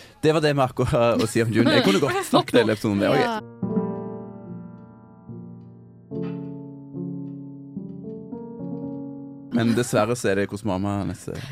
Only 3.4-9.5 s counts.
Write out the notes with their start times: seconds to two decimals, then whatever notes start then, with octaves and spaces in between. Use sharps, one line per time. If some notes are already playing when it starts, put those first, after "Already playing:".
Already playing: A#2 A#3
3.62 A#2 F3 G3
3.69 A3
3.76 G3
4.46 A#2 F3
5.28 A#2 F3
6.11 C#3 F3 A3
6.94 C#3 F3
7.76 C#3 F3 G3
8.04 A3
8.32 A#3
8.59 C#3 F3 C#4
8.71 A#3
8.82 C#4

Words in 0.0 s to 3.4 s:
Det var det vi akkurat å si om June. Jeg kunne godt snakket om det òg, Ja.